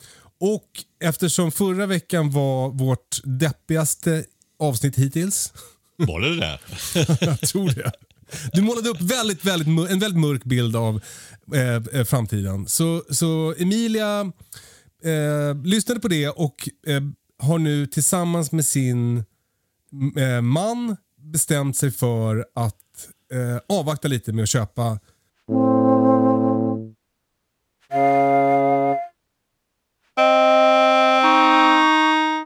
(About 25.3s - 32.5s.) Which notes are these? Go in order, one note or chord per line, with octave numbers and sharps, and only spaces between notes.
A2 C4
C#3 F5
C4 D#5
D#4 C#6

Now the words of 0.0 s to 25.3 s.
Och eftersom förra veckan var vårt deppigaste avsnitt hittills, Var det det där? jag tror det. Du målade upp väldigt, väldigt, en väldigt mörk bild av eh, eh, framtiden. Så, så Emilia eh, lyssnade på det och eh, har nu tillsammans med sin eh, man bestämt sig för att eh, avvakta lite med att köpa